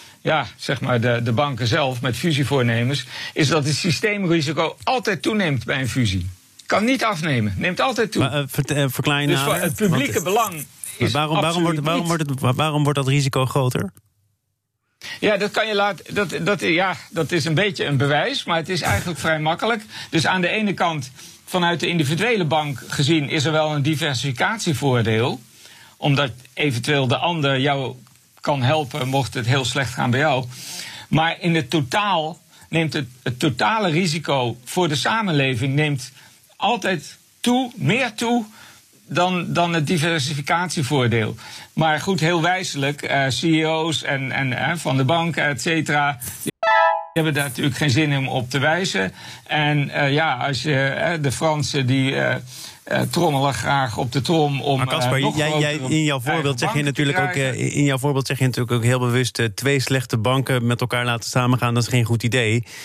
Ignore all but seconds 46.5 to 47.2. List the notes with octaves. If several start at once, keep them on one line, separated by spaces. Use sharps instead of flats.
E5 G#5 A5 B5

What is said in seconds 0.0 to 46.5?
ja, zeg maar de, de banken zelf met fusievoornemens, is dat het systeemrisico altijd toeneemt bij een fusie. Kan niet afnemen, neemt altijd toe. Maar, uh, dus voor het publieke belang is waarom, waarom, wordt, waarom, wordt het, waarom wordt dat risico groter? Ja, dat kan je laten. Dat, dat, ja, dat is een beetje een bewijs, maar het is eigenlijk vrij makkelijk. Dus aan de ene kant, vanuit de individuele bank gezien, is er wel een diversificatievoordeel omdat eventueel de ander jou kan helpen mocht het heel slecht gaan bij jou. Maar in het totaal neemt het, het totale risico voor de samenleving neemt altijd toe, meer toe dan, dan het diversificatievoordeel. Maar goed, heel wijselijk, uh, CEO's en, en uh, van de banken, et cetera, die